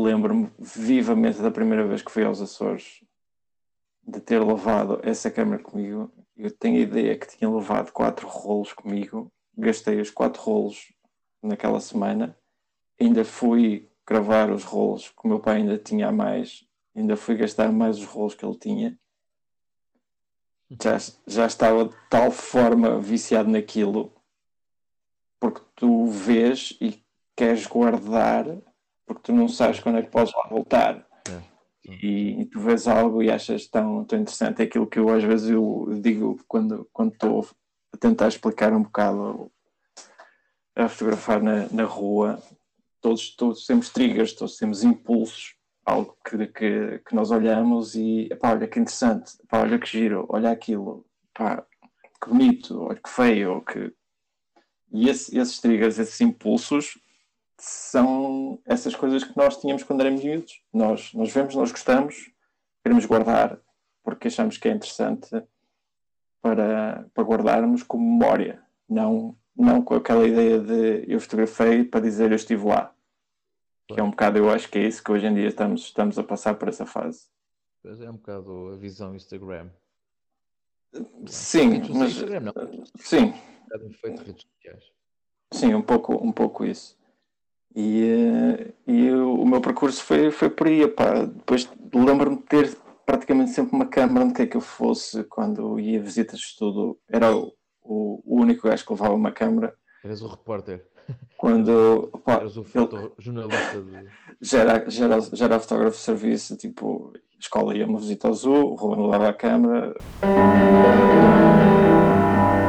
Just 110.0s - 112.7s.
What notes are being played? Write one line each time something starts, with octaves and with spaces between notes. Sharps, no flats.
G3
G2 G#3
G3
G2
G#3
G3 B3
A#3
E3 G#3
A3
E3 G#3
G3
E3
G2
G2